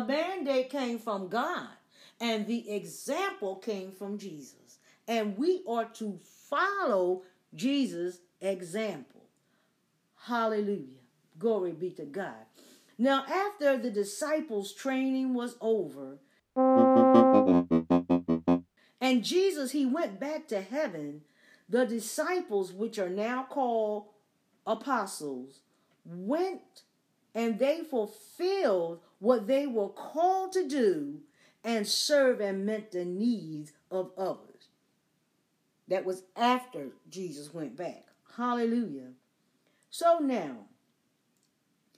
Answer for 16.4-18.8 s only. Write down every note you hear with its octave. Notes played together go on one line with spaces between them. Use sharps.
C4
A#2
A#2
A#2
G#2
F#2
F2
E2
F2
F2
E2
F2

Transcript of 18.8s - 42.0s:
and Jesus, he went back to heaven, the disciples, which are now called apostles, went and they fulfilled what they were called to do and serve and meet the needs of others. That was after Jesus went back. Hallelujah. So now,